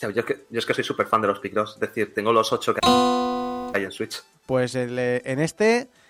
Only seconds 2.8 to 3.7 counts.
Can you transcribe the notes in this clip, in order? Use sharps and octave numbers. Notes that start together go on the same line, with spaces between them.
B3 F4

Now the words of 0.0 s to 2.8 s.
yo, es que, soy súper fan de los Picross, es decir, tengo los 8 que